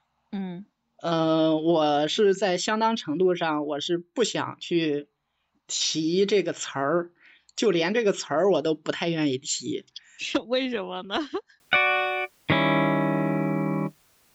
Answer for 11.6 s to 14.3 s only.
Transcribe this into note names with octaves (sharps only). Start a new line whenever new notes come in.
F#4 D5 F#5
D#3 G3 C#4 E4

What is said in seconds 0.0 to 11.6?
嗯呃，我是在相当程度上，我是不想去提这个词儿，就连这个词儿我都不太愿意提。为什么呢？